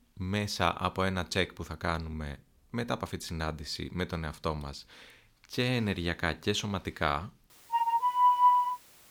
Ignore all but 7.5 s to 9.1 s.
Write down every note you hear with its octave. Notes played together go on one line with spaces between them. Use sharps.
A#5
A#5
B5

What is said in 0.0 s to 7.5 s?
μέσα από ένα check που θα κάνουμε μετά από αυτή τη συνάντηση με τον εαυτό μας και ενεργειακά και σωματικά.